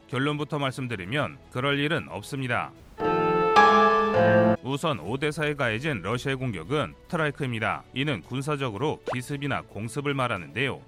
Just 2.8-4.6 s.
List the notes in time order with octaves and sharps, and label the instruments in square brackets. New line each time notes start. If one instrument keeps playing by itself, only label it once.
[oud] D#2 F3 [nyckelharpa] A4
[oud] G#3 E5 [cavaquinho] G#5 D6
[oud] A2 F3 A3 [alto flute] C5